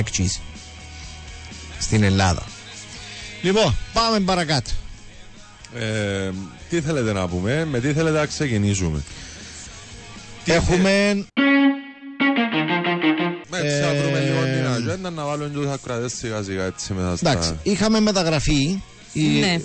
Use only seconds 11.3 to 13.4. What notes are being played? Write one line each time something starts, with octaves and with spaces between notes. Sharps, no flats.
C#4
C#4
A#3
D#3
F3
F3
D#3
F3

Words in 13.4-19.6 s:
θε- Έτσι, να ε, βρούμε λίγο την ατζέντα να βάλουμε τους ακροατές σιγά σιγά έτσι μέσα στα... Εντάξει, είχαμε μεταγραφή η- Ναι.